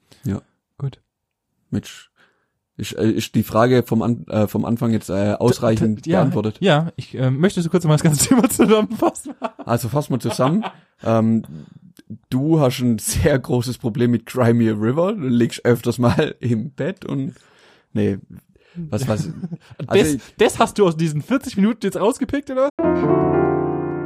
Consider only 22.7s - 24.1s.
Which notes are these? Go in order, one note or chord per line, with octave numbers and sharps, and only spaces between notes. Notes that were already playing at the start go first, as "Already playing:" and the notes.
E4
F2 D#4 F4
D3
E4 F#4
F2
F4 G4
F3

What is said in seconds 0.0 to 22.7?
Ja. Gut. Mensch. Ist, äh, ist die Frage vom, An, äh, vom Anfang jetzt äh, ausreichend ja, beantwortet? Ja, ich äh, möchte so kurz mal das ganze Thema zusammenfassen. Also fassen wir zusammen. ähm, du hast ein sehr großes Problem mit Crimea River. Du liegst öfters mal im Bett und nee, was was. Also das, das hast du aus diesen 40 Minuten jetzt rausgepickt, oder was?